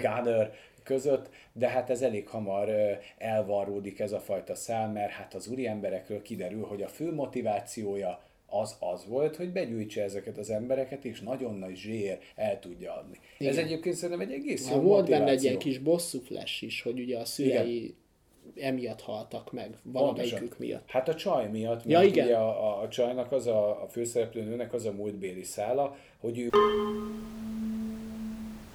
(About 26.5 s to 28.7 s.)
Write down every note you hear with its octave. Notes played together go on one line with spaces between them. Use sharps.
A3 G#4 C6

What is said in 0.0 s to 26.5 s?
Gunner között, de hát ez elég hamar elvarródik ez a fajta szál, mert hát az úri emberekről kiderül, hogy a fő motivációja az az volt, hogy begyűjtse ezeket az embereket, és nagyon nagy zsér el tudja adni. Igen. Ez Igen. egyébként szerintem egy egész Ha jó volt benne egy ilyen kis bosszú flash is, hogy ugye a szülei emiatt haltak meg, valamelyikük miatt. Hát a csaj miatt, Ja, mert igen. ugye a, a, a csajnak az a, a főszereplőnőnek az a múltbéli szála, hogy ő